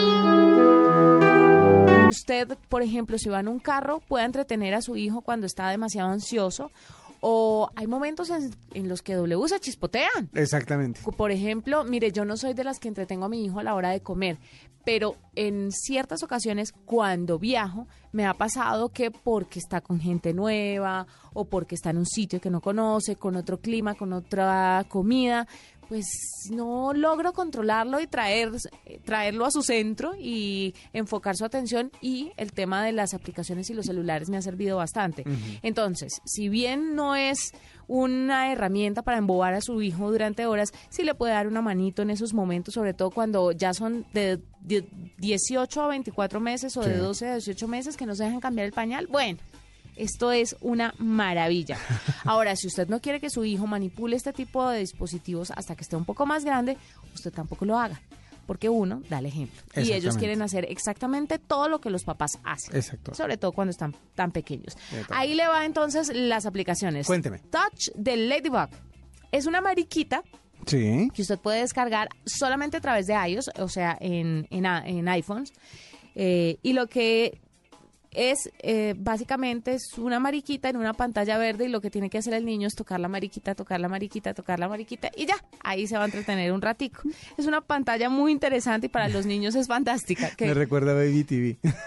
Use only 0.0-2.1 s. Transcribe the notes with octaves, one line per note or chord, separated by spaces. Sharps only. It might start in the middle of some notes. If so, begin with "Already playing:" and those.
Already playing: G3 G#4
E4
B3
E3
E3 G4
G2
A3 F#4